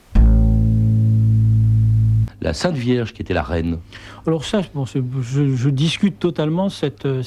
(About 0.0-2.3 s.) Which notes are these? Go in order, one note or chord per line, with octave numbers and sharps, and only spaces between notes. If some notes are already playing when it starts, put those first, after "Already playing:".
A1 A2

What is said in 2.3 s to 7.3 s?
Sainte Vierge qui était la reine. Alors ça, je, discute totalement cette,